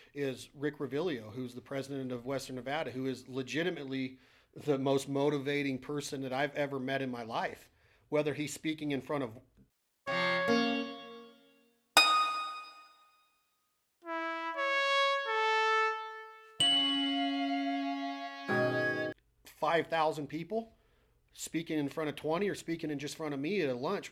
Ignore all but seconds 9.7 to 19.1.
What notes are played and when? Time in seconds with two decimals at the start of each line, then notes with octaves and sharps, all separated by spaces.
10.07 C3 F3 C#5
10.48 A#3 C#4
11.97 D#6
14.04 E4
14.57 C#5
15.28 A4
16.60 C#4 C#5 F5 F#7
18.48 G#2 B2 D#3 G#6